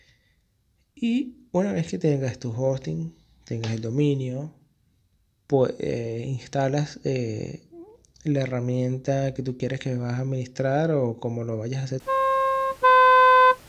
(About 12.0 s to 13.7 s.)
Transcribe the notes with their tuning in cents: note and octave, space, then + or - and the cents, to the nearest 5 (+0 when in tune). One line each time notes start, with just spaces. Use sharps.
C5 +35
C5 -40